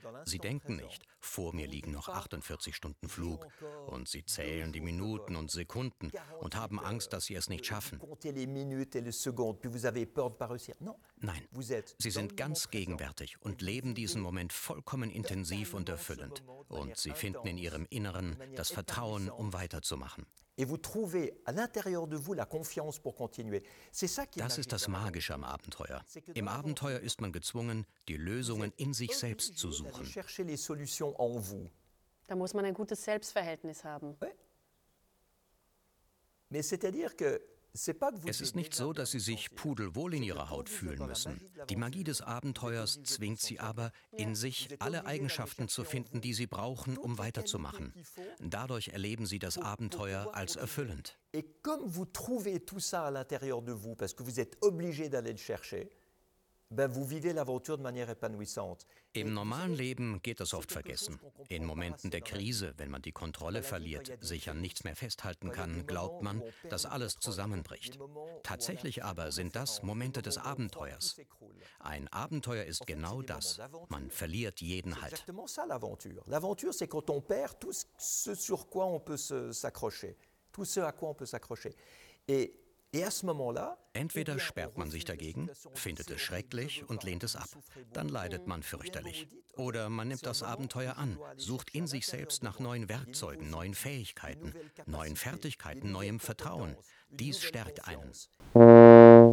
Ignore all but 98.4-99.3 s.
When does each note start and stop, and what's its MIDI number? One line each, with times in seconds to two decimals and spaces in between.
98.56 99.29 46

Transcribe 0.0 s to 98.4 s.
Sie denken nicht, vor mir liegen noch 48 Stunden Flug und sie zählen die Minuten und Sekunden und haben Angst, dass sie es nicht schaffen. Nein, sie sind ganz gegenwärtig und leben diesen Moment vollkommen intensiv und erfüllend. Und sie finden in ihrem Inneren das Vertrauen, um weiterzumachen. Das ist das Magische am Abenteuer. Im Abenteuer ist man gezwungen, die Lösungen in sich selbst zu suchen. Da muss man ein gutes Selbstverhältnis haben. Mais c'est-à-dire que es ist nicht so, dass sie sich pudelwohl in ihrer Haut fühlen müssen. Die Magie des Abenteuers zwingt sie aber, in sich alle Eigenschaften zu finden, die sie brauchen, um weiterzumachen. Dadurch erleben sie das Abenteuer als erfüllend. Et comme vous trouvez tout ça à l'intérieur de vous, parce que vous êtes obligé d'aller le chercher, im normalen Leben geht das oft vergessen. In Momenten der Krise, wenn man die Kontrolle verliert, sich an nichts mehr festhalten kann, glaubt man, dass alles zusammenbricht. Tatsächlich aber sind das Momente des Abenteuers. Ein Abenteuer ist genau das. Man verliert jeden Halt. L'aventure, c'est quand on perd tout ce sur quoi on peut s'accrocher, tout ce à quoi on peut s'accrocher. Et Entweder sperrt man sich dagegen, findet es schrecklich und lehnt es ab. Dann leidet man fürchterlich. Oder man nimmt das Abenteuer an, sucht in sich selbst nach neuen Werkzeugen, neuen Fähigkeiten, neuen Fertigkeiten, neuem Vertrauen. Dies stärkt einen.